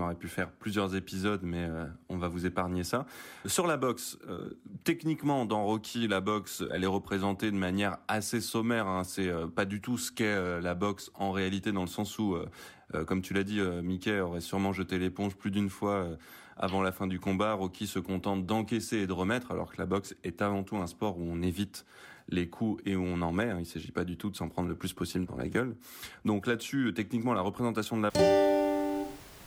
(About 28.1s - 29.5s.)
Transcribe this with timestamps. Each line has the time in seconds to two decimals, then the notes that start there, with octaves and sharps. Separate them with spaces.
28.15 D4 G4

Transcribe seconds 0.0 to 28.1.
aurait pu faire plusieurs épisodes, mais euh, on va vous épargner ça. Sur la boxe, euh, techniquement, dans Rocky, la boxe, elle est représentée de manière assez sommaire. Hein. C'est euh, pas du tout ce qu'est la boxe en réalité, dans le sens où, comme tu l'as dit, Mickey aurait sûrement jeté l'éponge plus d'une fois avant la fin du combat. Rocky se contente d'encaisser et de remettre, alors que la boxe est avant tout un sport où on évite les coups et où on en met. Hein. Il s'agit pas du tout de s'en prendre le plus possible dans la gueule. Donc là-dessus, techniquement, la représentation de la